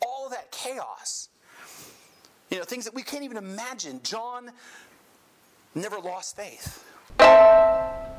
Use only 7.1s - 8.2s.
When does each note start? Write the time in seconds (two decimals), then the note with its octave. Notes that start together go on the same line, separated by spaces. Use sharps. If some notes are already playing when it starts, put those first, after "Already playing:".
7.19 C4 E5 A5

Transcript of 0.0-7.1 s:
all of that chaos, you know, things that we can't even imagine, John never lost faith.